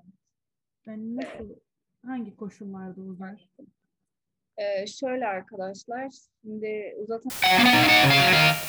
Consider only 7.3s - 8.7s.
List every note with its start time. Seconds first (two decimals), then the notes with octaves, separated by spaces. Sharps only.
7.44 F#3 F#5
7.58 B3 F5
7.66 F#5
7.73 D#4
7.83 F5
7.88 D#4 F#5
8.03 C#3
8.10 F5
8.18 F#3
8.32 D#3 F5